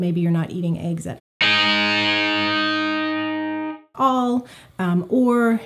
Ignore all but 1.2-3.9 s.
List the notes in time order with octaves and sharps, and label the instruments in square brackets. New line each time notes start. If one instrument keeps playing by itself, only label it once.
[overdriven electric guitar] D#4 G#4